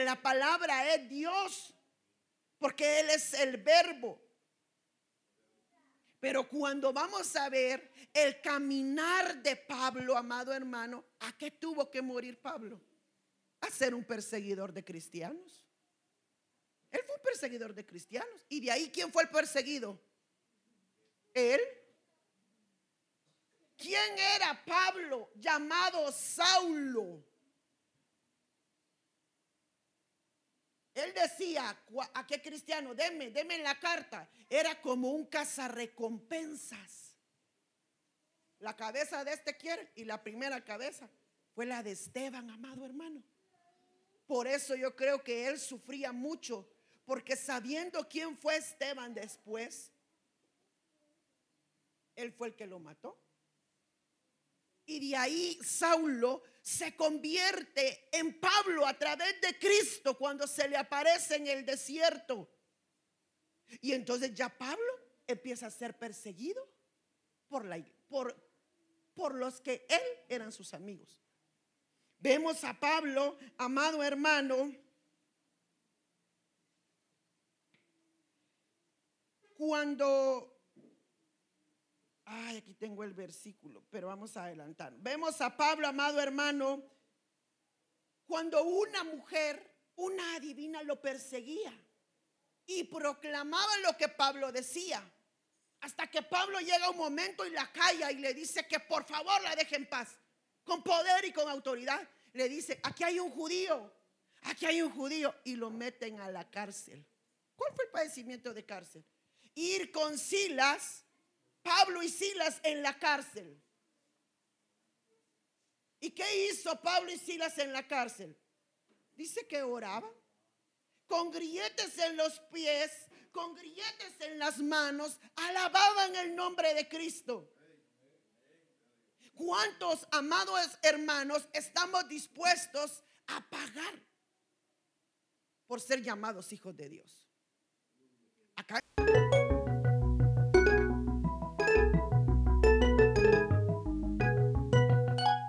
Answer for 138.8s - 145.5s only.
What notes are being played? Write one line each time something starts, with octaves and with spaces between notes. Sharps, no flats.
C#2 G#4
A4
B2 B4
B2 C#5
C#2
B2
B2
B1
B2
B2
B1 F#4
G#4
B1
F#4
B1
B1
E3
E3
E3 G#4
A4
B1 G#4
E3
B2
B1
B1
B1 A4
B1 B4
B2 A4
G#1 G#4
A4
E3 G#4
G#2
E3
G#1
G#1
B2 G#4
B2
C#2
B2 B4
B2
B2
F#5
G#5